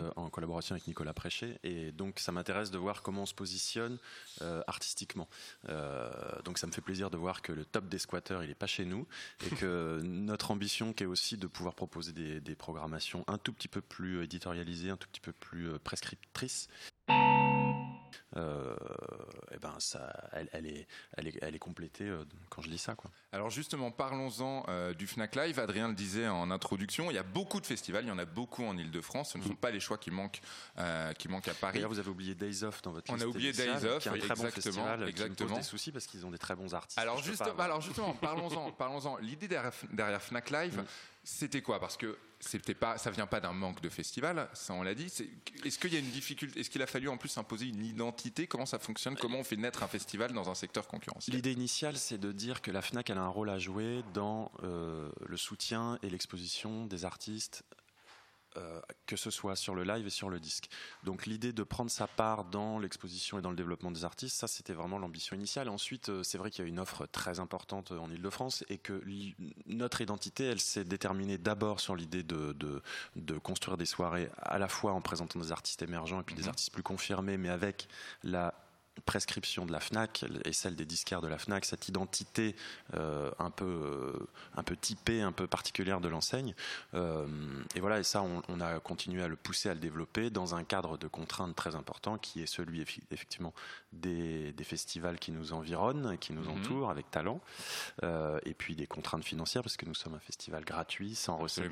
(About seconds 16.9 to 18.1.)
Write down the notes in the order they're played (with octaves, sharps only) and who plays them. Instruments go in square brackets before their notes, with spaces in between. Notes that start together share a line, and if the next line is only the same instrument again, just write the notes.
[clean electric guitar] C#2 B3 A5 A#5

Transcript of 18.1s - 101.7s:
euh, eh ben, ça, elle, elle est, elle est, elle est complétée euh, quand je lis ça, quoi. Alors justement, parlons-en euh, du Fnac Live. Adrien le disait en introduction, il y a beaucoup de festivals, il y en a beaucoup en Ile-de-France. Ce ne sont pas les choix qui manquent, euh, qui manquent à Paris. D'ailleurs, vous avez oublié Days Off dans votre On a liste oublié Days Off, qui est un très bon exactement, festival, qui me exactement. pose des soucis parce qu'ils ont des très bons artistes. Alors, juste, alors justement, parlons-en, parlons-en. L'idée derrière, derrière Fnac Live, Mm. C'était quoi? Parce que c'était pas, ça vient pas d'un manque de festivals, ça on l'a dit. Est-ce qu'il y a une difficulté Est-ce qu'il a fallu en plus imposer une identité? Comment ça fonctionne? Comment on fait naître un festival dans un secteur concurrentiel? L'idée initiale, c'est de dire que la FNAC a un rôle à jouer dans euh, le soutien et l'exposition des artistes, euh, que ce soit sur le live et sur le disque. Donc l'idée de prendre sa part dans l'exposition et dans le développement des artistes, ça c'était vraiment l'ambition initiale. Ensuite, euh, c'est vrai qu'il y a une offre très importante en Ile-de-France et que notre identité, elle s'est déterminée d'abord sur l'idée de, de, de construire des soirées à la fois en présentant des artistes émergents et puis des artistes plus confirmés, mais avec la prescription de la Fnac et celle des disquaires de la Fnac, cette identité euh, un peu euh, un peu typée, un peu particulière de l'enseigne. Euh, et voilà, et ça, on, on a continué à le pousser, à le développer dans un cadre de contraintes très important qui est celui effectivement des, des festivals qui nous environnent, qui nous Mhm. entourent avec talent, euh, et puis des contraintes financières parce que nous sommes un festival gratuit, sans recette